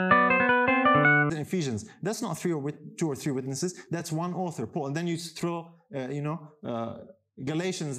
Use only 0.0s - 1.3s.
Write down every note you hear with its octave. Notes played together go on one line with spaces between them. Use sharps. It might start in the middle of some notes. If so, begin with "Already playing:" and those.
Already playing: F#3
B3 D5
C5
B3
B4
C4 C5
D5
D3
F#5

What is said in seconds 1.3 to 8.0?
and Ephesians, that's not three or wit- two or three witnesses. That's one author, Paul. And then you throw, uh, you know, uh, Galatians